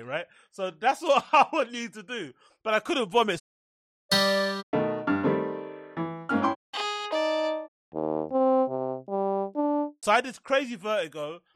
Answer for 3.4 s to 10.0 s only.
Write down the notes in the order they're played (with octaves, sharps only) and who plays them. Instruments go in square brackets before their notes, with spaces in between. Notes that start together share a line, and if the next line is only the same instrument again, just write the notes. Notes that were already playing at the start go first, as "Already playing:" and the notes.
[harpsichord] G3 G4 D#5 [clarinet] D5
[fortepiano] B2 D#3 A3
G2 F6
D#3 G3 A3 C4
E3
G#2 A#3 C#4 F6
C#4 E4 G5 C6
[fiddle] G#4
[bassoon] D#4 [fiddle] D5 A5
[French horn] D#2
C4
C3
G3
D4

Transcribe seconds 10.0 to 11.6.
So I had this crazy vertigo.